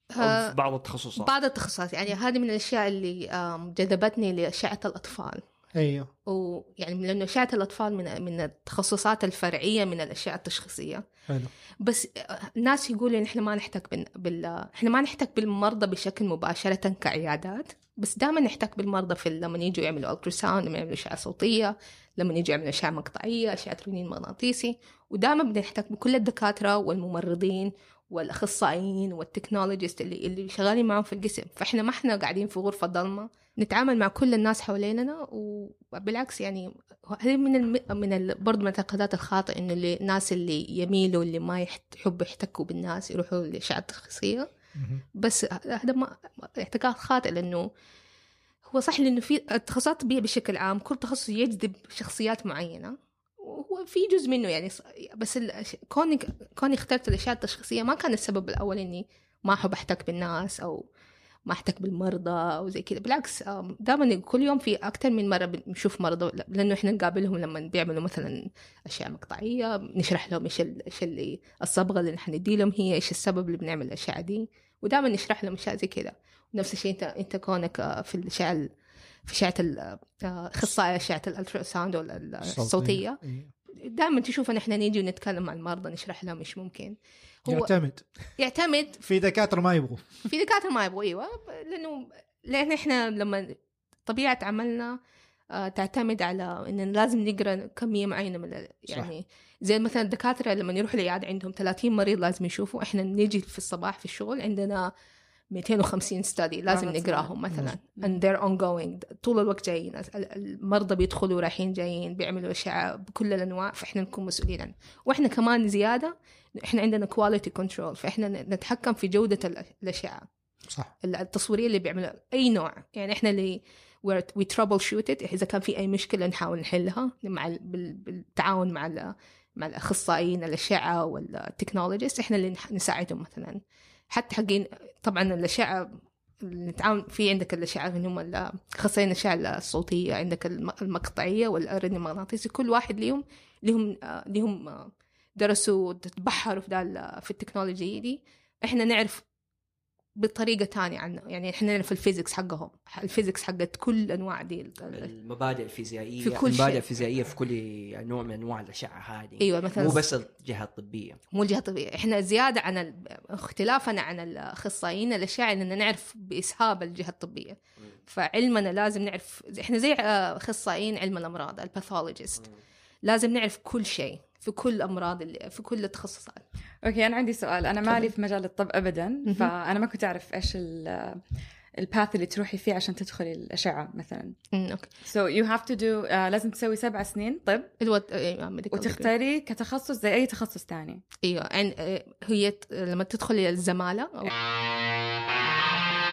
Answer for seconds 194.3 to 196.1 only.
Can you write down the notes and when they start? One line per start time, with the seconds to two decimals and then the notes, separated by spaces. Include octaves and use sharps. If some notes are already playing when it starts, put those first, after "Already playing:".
Already playing: A#2
195.28 B2
195.44 D#3
195.60 F3
195.76 F3
195.91 F3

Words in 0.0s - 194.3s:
أو في بعض التخصصات. بعض التخصصات. يعني هذه من الأشياء اللي جذبتني لأشعة الأطفال. أيوه. ويعني لأنه اشعه الأطفال من من التخصصات الفرعية من الاشعه التشخيصية. حلو. بس الناس يقولوا إن إحنا ما نحتك بال... بال... إحنا ما نحتك بالمرضى بشكل مباشرة كعيادات. بس دائما نحتك بالمرضى في لما يجوا يعملوا ultrasound لما يعملوا أشعة صوتية لما يجوا يعملوا أشعة مقطعية أشعة رنين مغناطيسي. ودائما بنحتك بكل الدكاترة والممرضين والأخصائيين وال technologist اللي اللي شغالين معهم في القسم فإحنا ما إحنا قاعدين في غرفة ضلمة. نتعامل مع كل الناس حواليننا وبالعكس يعني هذه من الم... من ال... برضه من الاعتقادات الخاطئة إنه اللي الناس اللي يميلوا اللي ما يحبوا يحتكوا بالناس يروحوا للاشعه التشخيصيه مهم. بس هذا ما اعتقاد خاطئ لأنه هو صح لأنه في التخصصات بشكل عام كل تخصص يجذب شخصيات معينة. وهو في جزء منه يعني بس كوني كوني اخترت الاشعه التشخيصية ما كان السبب الأول إني ما أحب أحتك بالناس أو ما أحتك بالمرضى أو زي كذا. بالعكس دائما كل يوم في أكثر من مرة بنشوف مرضى لأنه إحنا نقابلهم لما بيعملوا مثلا أشياء مقطعية نشرح لهم إيش إيش اللي الصبغة اللي نحن ندي لهم هي إيش السبب اللي بنعمل الأشياء دي. ودائما نشرح لهم أشياء زي كذا. نفس الشيء أنت أنت كونك آه، في الاشعه في اشعه اخصائي اشعه الألترا ساوند الصوتية. إيه. دائما تشوف إن إحنا نيجي ونتكلم مع المرضى نشرح لهم إيش ممكن. هو يعتمد. يعتمد. في دكاترة ما يبغوا. في دكاترة ما يبغوا إيوه. لأنه لأن إحنا لما طبيعة عملنا آه، تعتمد على إن لازم نقرأ كميه معينه من يعني صح. زي مثلا الدكاترة لما يروحوا العياده عندهم 30 مريض لازم يشوفوا. إحنا نيجي في الصباح في الشغل عندنا 250 ستادي لازم نقراهم مثلا. and they're ongoing. طول الوقت جايين. المرضى بيدخلوا رايحين جايين بيعملوا أشعة بكل الأنواع فإحنا نكون مسؤولين. عنه وإحنا كمان زيادة إحنا عندنا quality control فإحنا نتحكم في جودة الأشعة. صح. التصويرية اللي بيعملها أي نوع. يعني إحنا اللي we troubleshoot إذا كان في أي مشكلة نحاول نحلها مع بالتعاون مع مع الأخصائيين الأشعة وال technologist إحنا اللي نساعدهم مثلا. حتى حقين طبعا الاشعه نتعاون في عندك الاشعه اللي هم خاصين الاشعه الصوتية عندك المقطعية والرنين المغناطيسي كل واحد ليهم لهم لهم درسوا تبحروا في في التكنولوجي دي. إحنا نعرف بطريقة تانية عنه يعني إحنا في ال physics حقهم. ال physics حقت كل أنواع دي المبادئ الفيزيائية في كل المبادئ الفيزيائية في كل نوع من أنواع الأشعة هذه. أيوه مثلا مو بس الجهة الطبية. مو الجهة الطبية. إحنا زيادة عن ال... اختلافنا عن الأخصائيين. الاشعة اننا نعرف بإسهاب الجهة الطبية. فعلمنا لازم نعرف إحنا زي أخصائيين علم الأمراض ال pathologist لازم نعرف كل شيء. في كل أمراض اللي في كل التخصصات. okay أنا عندي سؤال. أنا مالي في مجال الطب ابدا فأنا ما كنت أعرف إيش ال path اللي تروحي فيه عشان تدخلي الأشعة مثلا. okay. so you have to do لازم تسوي سبع سنين طب. أيوه وتختاري كتخصص زي أي تخصص ثاني أيوه يعني هي لما تدخلي الزمالة أو